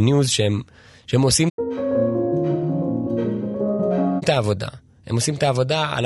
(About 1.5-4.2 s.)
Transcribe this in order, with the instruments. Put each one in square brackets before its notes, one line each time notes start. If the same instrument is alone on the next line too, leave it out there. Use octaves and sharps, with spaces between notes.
[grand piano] C4 [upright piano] A#4
[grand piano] C4 [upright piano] C#5
[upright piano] C#5
[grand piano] A#2 [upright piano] C5
[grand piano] C#4 [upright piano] F4
[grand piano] D#3 [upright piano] F4
[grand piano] D#3 [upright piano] D#4
[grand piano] F3 [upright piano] C#4
[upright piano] C5
[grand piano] A#2
[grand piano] A#2 [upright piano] C#5
[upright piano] A#4
[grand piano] G#3
[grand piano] G#3 [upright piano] C5
[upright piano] C#5
[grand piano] G#3
[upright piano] D#5
[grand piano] F#3 [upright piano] D#5
[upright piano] F5
[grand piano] C#4
[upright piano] D#5